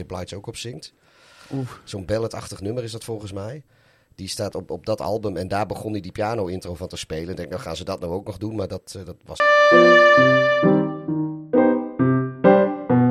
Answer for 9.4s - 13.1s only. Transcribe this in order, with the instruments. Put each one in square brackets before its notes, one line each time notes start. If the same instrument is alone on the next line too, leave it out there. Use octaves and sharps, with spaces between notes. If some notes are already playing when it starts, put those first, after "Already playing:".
Already playing: [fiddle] D5
[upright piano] F3 B3 F4 C5
C3
D#3 G3 C4
D#3
B3 D#4 G4 C5
C3
G3 D4 G4 C5
B2